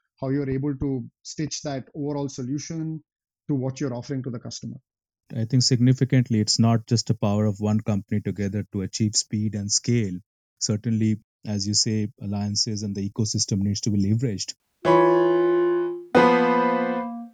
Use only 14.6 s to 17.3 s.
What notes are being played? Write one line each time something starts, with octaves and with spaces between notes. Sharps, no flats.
E3 F4 C#5 B5
F3 A#3 B3 B4 C5 B5